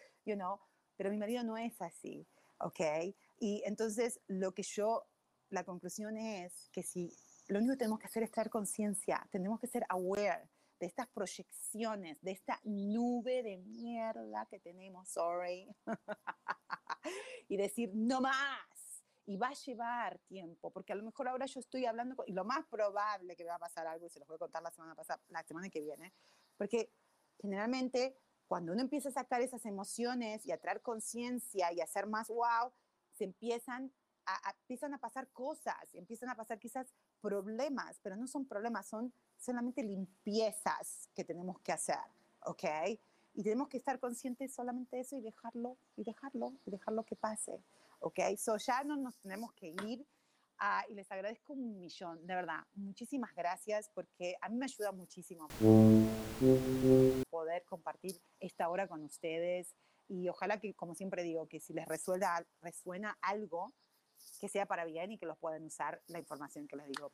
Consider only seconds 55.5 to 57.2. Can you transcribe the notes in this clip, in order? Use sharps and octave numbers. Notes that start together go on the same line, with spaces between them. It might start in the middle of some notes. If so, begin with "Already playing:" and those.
A2
C3
C3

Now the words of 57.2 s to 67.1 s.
poder compartir esta hora con ustedes y ojalá que, como siempre digo, que si les resuelva, resuena algo, que sea para bien y que los puedan usar la información que les digo.